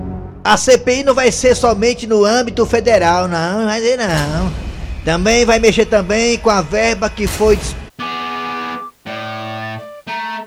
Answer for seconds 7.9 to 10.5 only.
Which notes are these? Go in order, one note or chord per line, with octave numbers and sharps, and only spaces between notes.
B3 G#4 D6
A2 D5
A6
D5
A3 A#5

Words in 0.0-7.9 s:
a CPI não vai ser somente no âmbito federal, não, vai ser não. Também vai mexer também com a verba que foi dis-